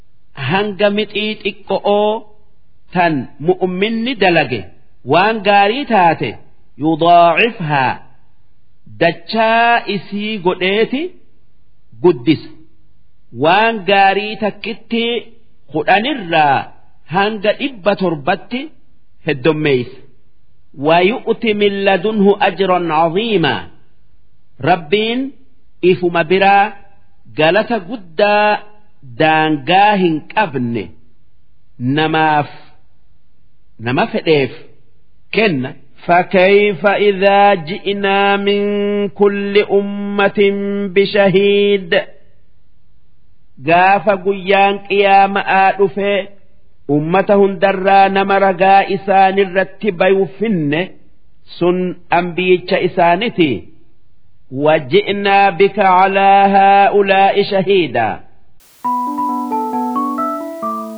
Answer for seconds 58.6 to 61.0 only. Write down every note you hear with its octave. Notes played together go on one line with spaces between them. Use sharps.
B3 B5
D4
B5
B3
A4 A5
B3 A5
D4 C#6
E5 E6
E4
A3 D6